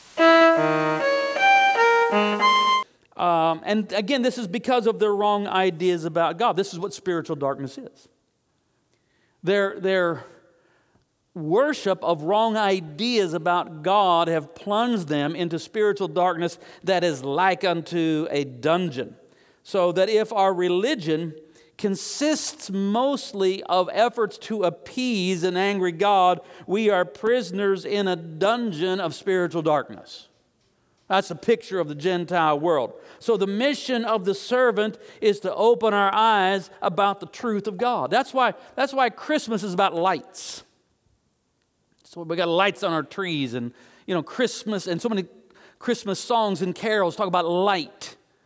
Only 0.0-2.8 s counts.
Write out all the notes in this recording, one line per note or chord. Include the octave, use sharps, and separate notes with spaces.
E4
D#3
C#5
G5
A#4
G#3
C6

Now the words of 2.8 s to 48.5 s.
Um, and again, this is because of their wrong ideas about God. This is what spiritual darkness is. Their, their worship of wrong ideas about God have plunged them into spiritual darkness that is like unto a dungeon. So that if our religion consists mostly of efforts to appease an angry God, we are prisoners in a dungeon of spiritual darkness. That's a picture of the Gentile world. So, the mission of the servant is to open our eyes about the truth of God. That's why, that's why Christmas is about lights. So we got lights on our trees and, you know, Christmas and so many Christmas songs and carols talk about light